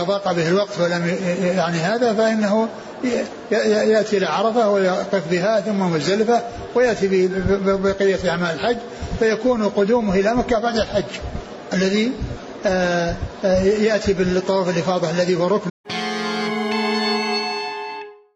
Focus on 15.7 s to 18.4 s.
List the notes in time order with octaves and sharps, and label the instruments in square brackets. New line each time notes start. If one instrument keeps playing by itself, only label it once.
[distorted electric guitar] F3 [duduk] A3 [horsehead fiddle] G#4 [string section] F#5 C6
[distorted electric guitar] A5